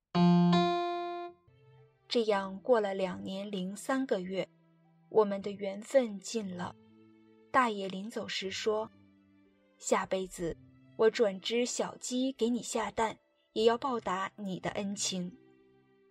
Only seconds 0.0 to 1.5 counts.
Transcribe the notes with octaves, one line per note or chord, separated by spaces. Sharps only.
F3
F4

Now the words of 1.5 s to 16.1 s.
这样过了两年零三个月，我们的缘分尽了。大爷临走时说：“下辈子我转只小鸡给你下蛋，也要报答你的恩情。”